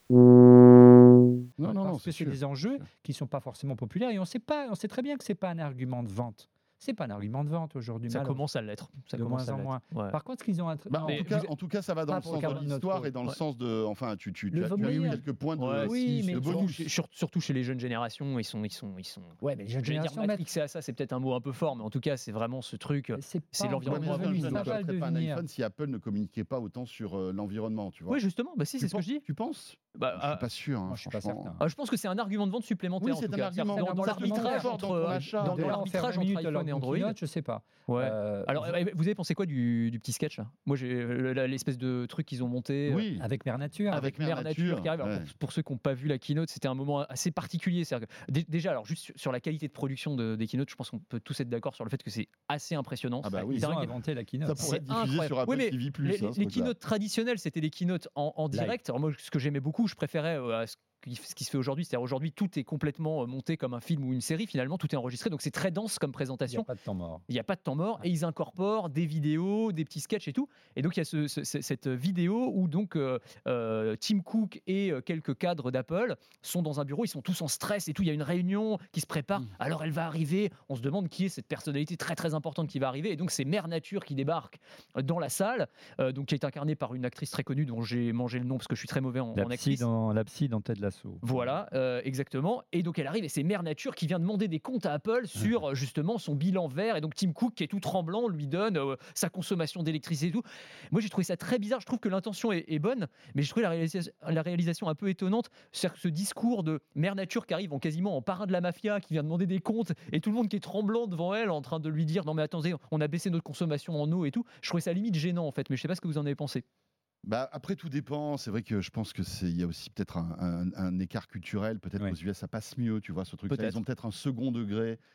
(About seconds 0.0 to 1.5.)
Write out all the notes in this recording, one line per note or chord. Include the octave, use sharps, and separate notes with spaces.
B2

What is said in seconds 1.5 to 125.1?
Non, non, parce non, que c'est des enjeux qui ne sont pas forcément populaires. Et on sait, pas, on sait très bien que ce n'est pas un argument de vente. C'est pas un argument de vente aujourd'hui. ça commence à l'être. Ça De commence moins à en. Ouais. Par contre, ce qu'ils ont Bah, non, en, tout cas, vous- en tout cas, ça va dans Pas le sens de l'histoire et dans le sens de. Enfin, tu, tu, tu Le as, tu as eu quelques points de, Ouais, oui, mais de surtout, bonus. chez- sur- surtout chez les jeunes générations, ils sont, ils sont, ils sont. Ouais, mais les jeunes Je vais dire générations matrixés à ça, c'est peut-être un mot un peu fort, mais en tout cas, c'est vraiment ce truc. c'est l'environnement ça va n'achèterait pas un iPhone si Apple ne communiquait pas autant sur euh, l'environnement, tu vois. Oui, justement, bah c'est ce que je dis. Tu penses Bah, Je ah, suis pas sûr. hein, Moi, je suis pas certain. ah, je pense que c'est un argument de vente supplémentaire. Oui, c'est un cas. argument. Dans, dans C'est un argument l'arbitrage entre, achat. dans, dans l'arbitrage 20 entre iPhone et Android. keynote, je sais pas. Ouais. Euh, Alors, eh, vous avez pensé quoi du, du petit sketch là? Moi, j'ai euh, l'espèce de truc qu'ils ont monté. euh, avec Mère Nature. Avec Mère Nature, qui arrive. Alors, ouais. pour, pour ceux qui n'ont pas vu la keynote, c'était un moment assez particulier. C'est-à-dire que, dé- déjà, alors juste sur, sur la qualité de production de- des keynotes, je pense qu'on peut tous être d'accord sur le fait que c'est assez impressionnant. Ah bah C'est oui. Ils ont inventé la Ça keynote. pourrait être C'est diffusé sur Apple TV+. Les, hein, keynotes traditionnelles, c'était les keynotes en, direct. Alors moi, ce que j'aimais beaucoup, je préférais euh, ce qui se fait aujourd'hui. C'est-à-dire aujourd'hui, tout est complètement euh, monté comme un film ou une série. Finalement, tout est enregistré, donc c'est très dense comme Il n'y présentation. a pas de temps mort. Il n'y a pas de temps mort et ils incorporent des vidéos, des petits sketchs et tout. Et donc il y a ce- ce- ce- cette vidéo où donc euh, euh, Tim Cook et quelques cadres d'Apple sont dans un bureau, ils sont tous en stress et tout. Il y a une réunion qui se prépare. Mm. Alors elle va arriver. On se demande qui est cette personnalité très très importante qui va arriver. Et donc c'est Mère Nature qui débarque dans la salle, euh, donc qui est incarnée par une actrice très connue dont j'ai mangé le nom parce que je suis très mauvais en, La en actrice. dans, la psy dans Ted Voilà, euh, exactement. Et donc elle arrive et c'est Mère Nature qui vient demander des comptes à Apple sur euh, justement son bilan vert. Et donc Tim Cook, qui est tout tremblant, lui donne euh, sa consommation d'électricité et tout. Moi j'ai trouvé ça très bizarre. Je trouve que l'intention est, est bonne, mais la réalisation, la réalisation un peu étonnante. C'est-à-dire que ce discours de Mère Nature qui arrive en quasiment en parrain de la mafia, qui vient demander des comptes, et tout le monde qui est tremblant devant elle en train de lui dire Non mais attendez, on a baissé notre consommation en eau et tout. Je trouvais ça limite gênant en fait, mais je sais pas ce que vous en avez pensé. Bah, après, tout dépend. C'est vrai que je pense que c'est il y a aussi peut-être un, un- un écart culturel. Peut-être Ouais. qu'aux US, ça passe mieux, tu vois, ce. Peut-être. Ils ont peut-être un second degré,